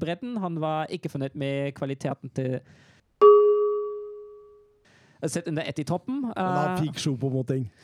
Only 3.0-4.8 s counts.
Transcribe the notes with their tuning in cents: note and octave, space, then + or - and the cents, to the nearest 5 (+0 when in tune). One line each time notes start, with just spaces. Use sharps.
G#4 +0 D6 -45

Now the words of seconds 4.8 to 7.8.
Sett under ett i toppen. Men han Eh, fikk på mot ting.